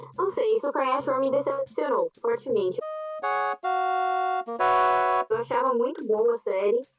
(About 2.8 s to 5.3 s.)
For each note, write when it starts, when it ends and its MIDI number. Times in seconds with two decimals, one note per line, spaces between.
2.81 3.19 75
3.23 3.53 68
3.23 3.53 73
3.23 3.53 78
3.64 4.40 66
3.64 4.40 77
4.47 4.56 58
4.59 5.21 66
4.59 5.21 71
4.59 5.21 73
4.59 5.21 76